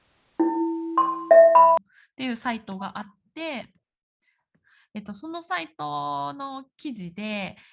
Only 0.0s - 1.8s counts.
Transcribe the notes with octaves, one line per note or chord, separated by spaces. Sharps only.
E4
C6
E5
B5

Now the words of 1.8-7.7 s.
っていうサイトがあって、えっと、そのサイトの記事で、